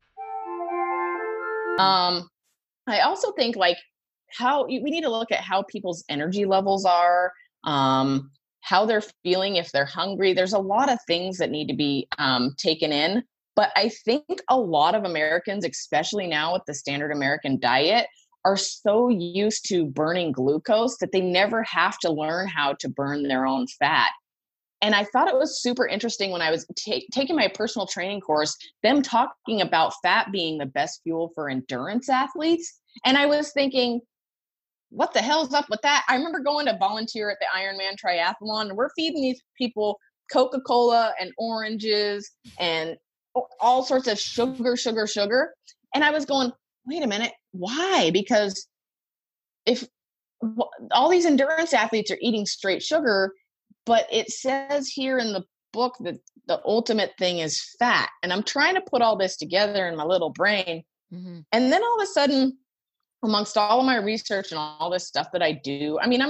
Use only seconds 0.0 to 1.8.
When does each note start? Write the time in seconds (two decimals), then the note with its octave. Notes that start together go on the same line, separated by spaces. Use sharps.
0.16 A4 G5
0.40 F4 A5
0.57 F5
0.65 F4 G5
0.83 G5
0.89 C5 A5
1.13 A4 A5
1.38 A4 F6
1.62 F4 F6